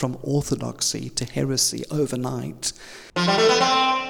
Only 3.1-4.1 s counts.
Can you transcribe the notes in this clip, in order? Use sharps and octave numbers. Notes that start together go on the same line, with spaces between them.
F3
G3
A3
B3
C4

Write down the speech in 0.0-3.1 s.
from orthodoxy to heresy overnight.